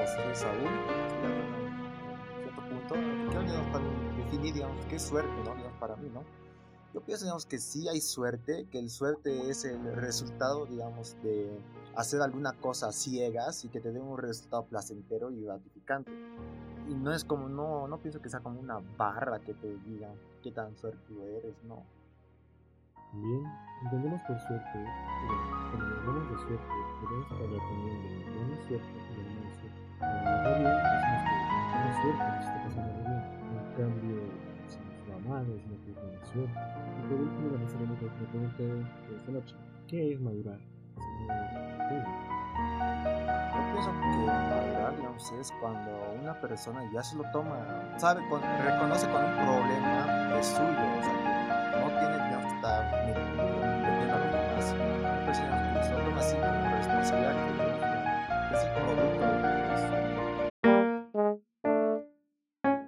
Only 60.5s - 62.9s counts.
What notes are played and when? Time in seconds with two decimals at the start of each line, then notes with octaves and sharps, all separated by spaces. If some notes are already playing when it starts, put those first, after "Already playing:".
60.64 G3 A#3
61.14 G#3
61.64 A3 D4
62.64 C#4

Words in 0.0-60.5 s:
José y Saúl, en cierto punto, definir, digamos, qué suerte, ¿no? Digamos, para mí, ¿no? Yo pienso, digamos, que sí hay suerte, que el suerte es el resultado, digamos, de hacer alguna cosa ciegas y que te dé un resultado placentero y gratificante. Y no es como, no, no pienso que sea como una barra que te diga qué tan suertudo eres, no. Bien, entendemos por suerte, bueno, cuando hablamos de suerte, debemos estar aprendiendo de buena suerte y de mala suerte. Cuando nos va bien, decimos que buena suerte nos está pasando bien. En cambio, si nos va mal, decimos que por último, de. ¿Qué es madurar? Yo pienso que madurar, digamos, es cuando una persona ya se lo toma, sabe, con- reconoce cuando un problema es suyo, o sea, no tiene, que estar